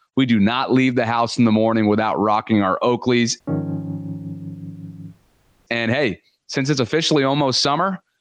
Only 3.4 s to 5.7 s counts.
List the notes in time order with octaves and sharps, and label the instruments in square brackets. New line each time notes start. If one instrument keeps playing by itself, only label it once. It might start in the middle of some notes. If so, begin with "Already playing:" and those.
[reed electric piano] G#2 D#3 F3 C#4